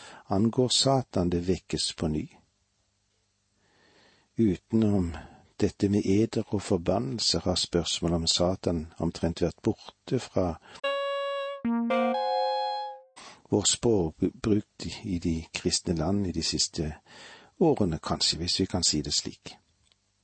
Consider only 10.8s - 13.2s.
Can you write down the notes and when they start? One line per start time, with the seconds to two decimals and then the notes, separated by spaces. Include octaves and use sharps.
10.84 C#5
11.65 A#3
11.90 A#3 C5 F#5
12.14 G#5